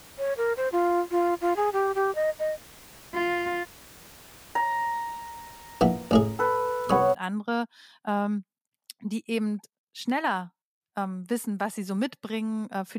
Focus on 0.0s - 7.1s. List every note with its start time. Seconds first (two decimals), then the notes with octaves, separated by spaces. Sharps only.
0.18 C#5
0.37 A#4
0.57 C5
0.72 F4
1.11 F4
1.41 F4
1.56 G#4
1.73 G4
1.95 G4
2.15 D#5
2.39 D#5
3.14 F4
4.55 A#5
5.81 A#1 B3 E4
6.11 A1 A2 G#4
6.39 A4 B4
6.90 C2 B3 C#5 D#6